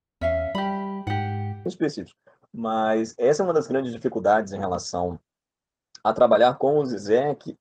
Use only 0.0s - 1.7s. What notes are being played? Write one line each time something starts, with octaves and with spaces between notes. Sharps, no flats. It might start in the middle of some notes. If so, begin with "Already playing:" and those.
E2 C#4 E5 F5
G3 G4 B5
G#2 G4 F#5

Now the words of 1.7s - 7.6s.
específicos. Mas essa é uma das grandes dificuldades em relação a trabalhar com o Zizek